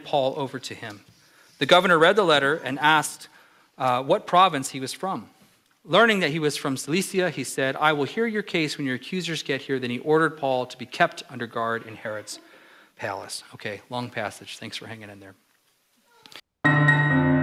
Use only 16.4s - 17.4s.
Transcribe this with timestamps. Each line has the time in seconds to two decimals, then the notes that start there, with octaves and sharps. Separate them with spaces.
16.64 D3 A#6
16.88 A#6
17.10 F2